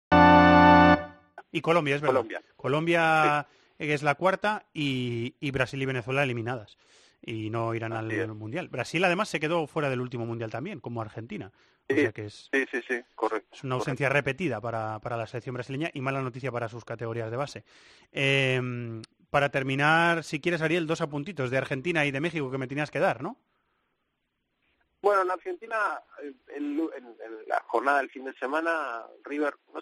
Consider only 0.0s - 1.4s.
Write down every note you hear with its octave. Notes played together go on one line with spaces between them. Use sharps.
F2 D4 F#5 A5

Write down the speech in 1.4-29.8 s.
perdón? Y Colombia, es verdad. Colombia. Colombia es la cuarta y, y Brasil y Venezuela eliminadas y no irán al mundial. Brasil además se quedó fuera del último mundial también, como Argentina. O sea que es, Sí, sí, sí, correcto. es una ausencia repetida para, para la selección brasileña y mala noticia para sus categorías de base. Eh, para terminar, si quieres, Ariel, dos apuntitos de Argentina y de México que me tenías que dar, ¿no? Bueno, en Argentina, el- el- en, en la jornada del fin de semana, River, no